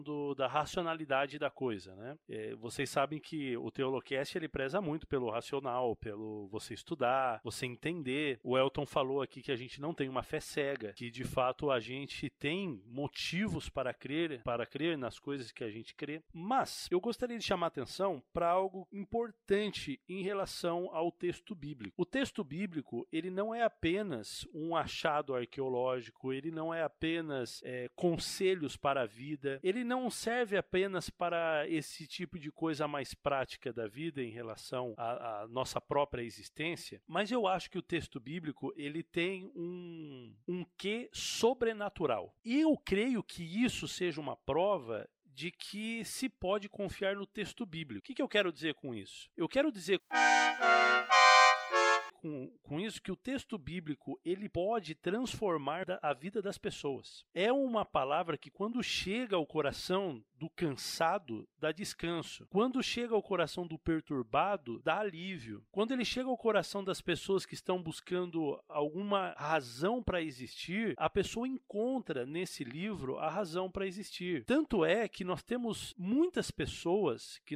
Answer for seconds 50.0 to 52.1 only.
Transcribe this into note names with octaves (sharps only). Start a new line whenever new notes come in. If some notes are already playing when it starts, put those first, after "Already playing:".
B3 D#4 F#5 G5
A3 B3 F#4 D#5 F5
C5 D#5 F#5 G5 C6 D6
F4 A4 C#5